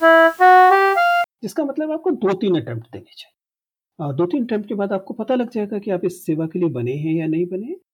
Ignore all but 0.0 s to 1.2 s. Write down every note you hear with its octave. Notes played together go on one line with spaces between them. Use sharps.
E4
F#4
G4
F5